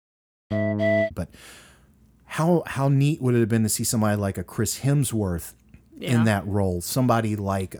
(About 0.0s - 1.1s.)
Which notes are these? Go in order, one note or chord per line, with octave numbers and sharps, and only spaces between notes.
G#2 E5
E5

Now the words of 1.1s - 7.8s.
But how how neat would it have been to see somebody like a Chris Hemsworth Yeah. in that role? Somebody like.